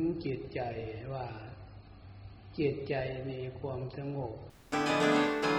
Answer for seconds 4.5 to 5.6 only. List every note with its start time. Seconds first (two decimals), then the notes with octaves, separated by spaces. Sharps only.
4.72 D3 B3 E4 G4
4.86 D3 F3 G#4 D5 D#5 G#5
5.00 A3 B3 D4 G#4
5.12 D4 G4 C5 C#5
5.23 D4
5.42 D3 E3 F#3 F4 C5 G#5